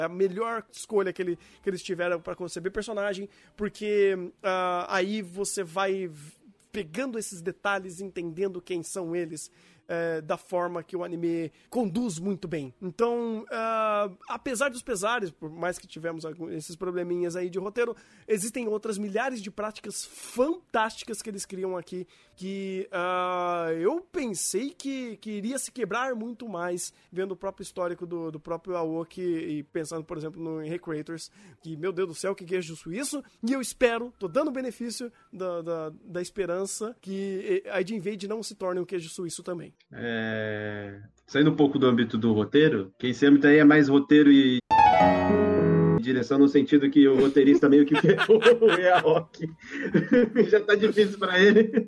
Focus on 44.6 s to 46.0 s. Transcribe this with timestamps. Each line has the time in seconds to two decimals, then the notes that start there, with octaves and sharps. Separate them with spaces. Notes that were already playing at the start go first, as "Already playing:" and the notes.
44.71 A5
44.78 G#5
44.86 F#5
44.93 E5
45.00 F#2 D#5
45.29 G#3
45.58 E3